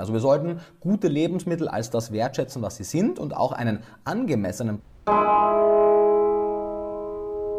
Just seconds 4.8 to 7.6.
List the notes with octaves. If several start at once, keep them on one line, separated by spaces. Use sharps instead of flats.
G#3 E4